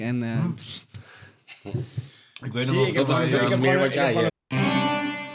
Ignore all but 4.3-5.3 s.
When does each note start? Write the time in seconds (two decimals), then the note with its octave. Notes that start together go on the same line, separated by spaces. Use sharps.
4.52 C3
4.57 G3
4.63 C#4
4.68 D4